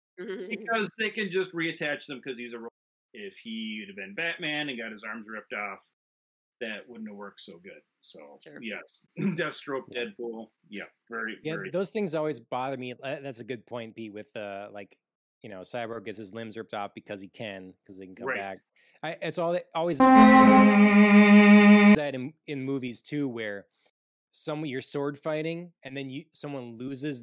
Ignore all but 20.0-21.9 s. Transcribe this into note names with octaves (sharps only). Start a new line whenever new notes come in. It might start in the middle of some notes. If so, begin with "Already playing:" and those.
Already playing: C4
A3
G#3